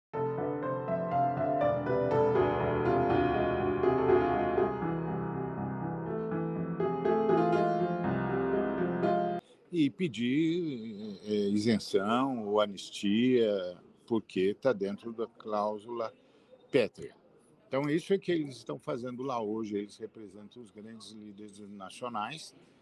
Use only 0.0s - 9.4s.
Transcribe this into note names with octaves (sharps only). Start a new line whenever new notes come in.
F1 A4
D3 B4
F1 C5
F2 E5
F1 F5
D3 E5
E1 D5
C3 B4
E1 A4
D2 G#4
E1
C3 F4
D2 F4
G#3
D2
C3 G#4
A4
D2 G#4
F4
G#3
C2 G#4
E3
C2
C3
C2
E3
A3
E3
F2
C3 G#4
A3 G#4
E3 G#4
F4
G#3 F4
F3
C2
C3
G#3
F3
G#3 F4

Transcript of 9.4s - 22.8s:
e pedir é, isenção ou anistia, porque está dentro da cláusula pétrea. Então, isso é que eles estão fazendo lá hoje. Eles representam os grandes líderes nacionais